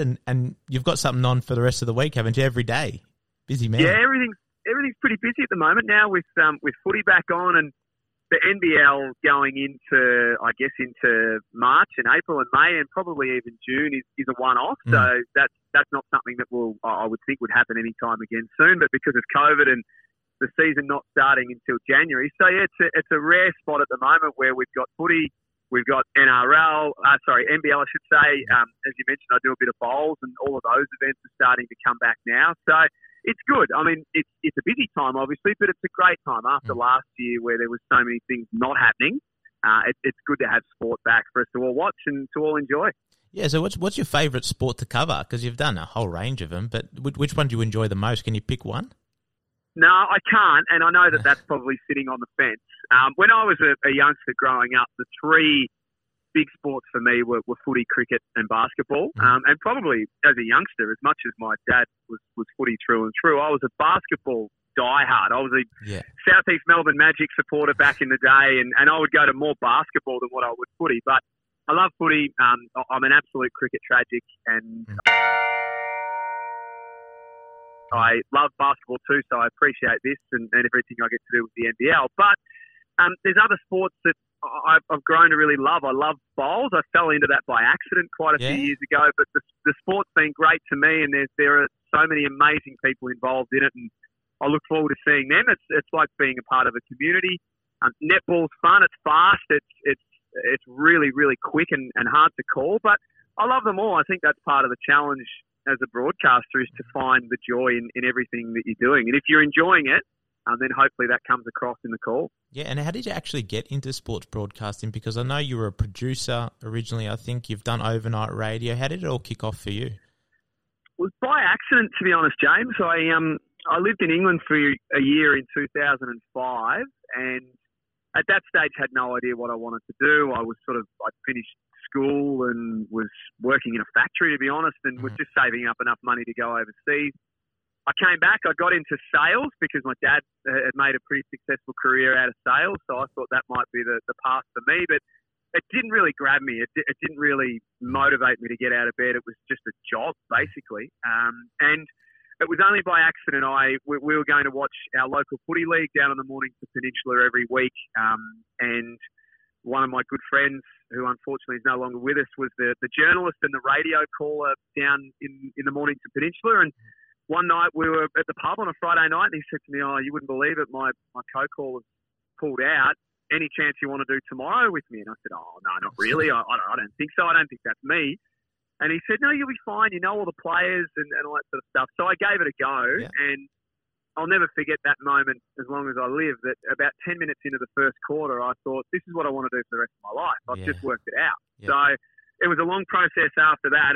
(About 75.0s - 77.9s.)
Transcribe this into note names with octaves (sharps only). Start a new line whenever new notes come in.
A#4 D5 F5 F#5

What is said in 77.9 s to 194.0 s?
I love basketball too. So I appreciate this and, and everything I get to do with the NBL. But um, there's other sports that I've grown to really love. I love bowls. I fell into that by accident quite a yeah. few years ago, but the, the sport's been great to me, and there's, there are so many amazing people involved in it, and I look forward to seeing them. It's, it's like being a part of a community. Um, netball's fun. It's fast. It's it's it's really really quick and, and hard to call, but I love them all. I think that's part of the challenge as a broadcaster is to find the joy in, in everything that you're doing, and if you're enjoying it, and then hopefully that comes across in the call. Yeah, and how did you actually get into sports broadcasting? Because I know you were a producer originally. I think you've done overnight radio. How did it all kick off for you? It was by accident, to be honest, James. I um I lived in England for a year in 2005, and at that stage had no idea what I wanted to do. I was sort of I finished school and was working in a factory, to be honest, and was just saving up enough money to go overseas I came back. I got into sales because my dad had made a pretty successful career out of sales. So I thought that might be the, the path for me. But it didn't really grab me. It, it didn't really motivate me to get out of bed. It was just a job, basically. Um, and it was only by accident I we, we, were going to watch our local footy league down on the Mornington Peninsula every week. Um, and one of my good friends, who unfortunately is no longer with us, was the, the journalist and the radio caller down in, in the Mornington Peninsula. And one night we were at the pub on a Friday night, and he said to me, "Oh, you wouldn't believe it. My my co-caller's pulled out. Any chance you want to do tomorrow with me?" And I said, "Oh, no, not really. I, I, don't, I don't think so. I don't think that's me." And he said, "No, you'll be fine. You know all the players and, and all that sort of stuff." So I gave it a go, yeah. and I'll never forget that moment as long as I live. That about ten minutes into the first quarter, I thought, "This is what I want to do for the rest of my life." I've yeah. just worked it out. Yeah. So it was a long process after that.